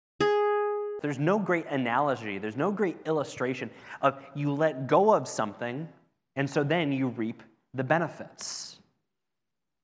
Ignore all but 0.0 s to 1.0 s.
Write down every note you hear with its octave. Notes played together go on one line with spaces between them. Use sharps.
G#4